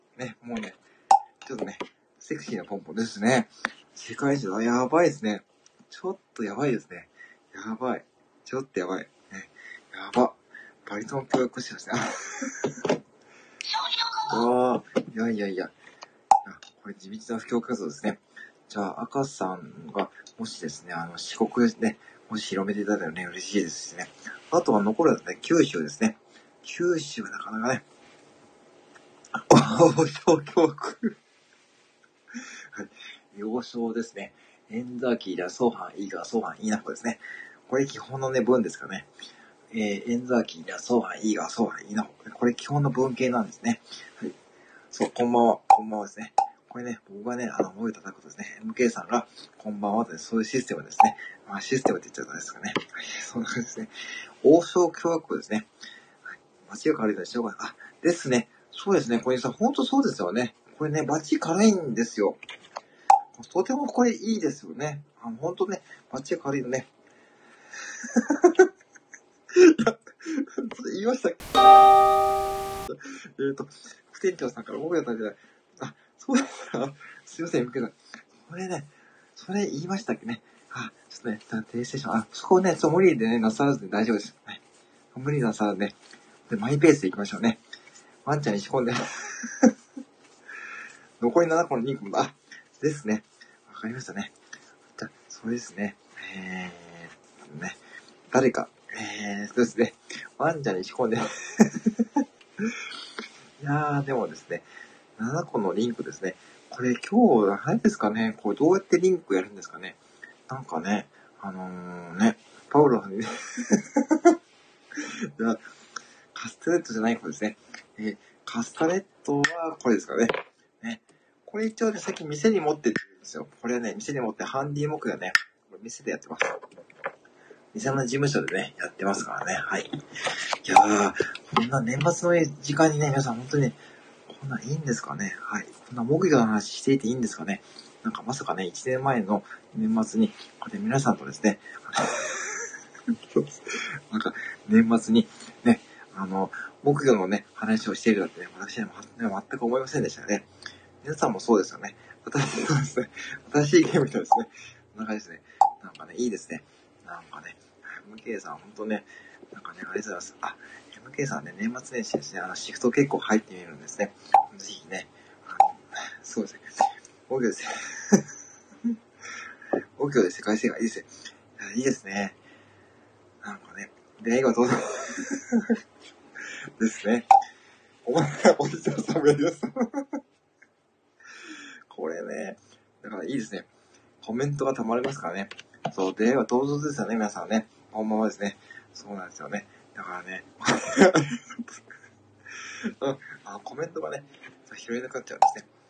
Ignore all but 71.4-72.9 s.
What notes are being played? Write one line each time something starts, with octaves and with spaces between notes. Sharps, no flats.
G4 D#5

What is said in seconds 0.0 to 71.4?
ね、もうね、ちょっとね、セクシーなポンポンですね。世界中、やばいですね。ちょっとやばいですね。やばい。ちょっとやばい。ね、やば。バリトン教育しましたね。ああ、いやいやいや。これ地道な布教活動ですね。じゃあ、赤さんが、もしですね、あの、四国でね、もし広めていただいたらね、嬉しいですしね。あとは残るね、九州ですね。九州なかなかね、王将教区。はい。幼少ですね。エンザーキーだ、ソーハン、イーガー、ソーハン、イーナコですね。これ基本のね、文ですかね。えー、エンザーキーだ、ソーハン、イーガー、ソーハン、イーナコ。これ基本の文系なんですね。はい。そう、こんばんは、こんばんはですね。これね、僕がね、あの、声叩くとですね、MK さんが、こんばんはと、そういうシステムですね。まあ、システムって言っちゃったんですかね。はい、そんな感じですね。王将共和国ですね。はい。街が軽いでしょうが、あ、ですね。そうですね。これさ、ほんとそうですよね。これね、バチ軽いんですよ。とてもこれいいですよね。あの、ほんとね、バチ軽いのね。言いましたっけ？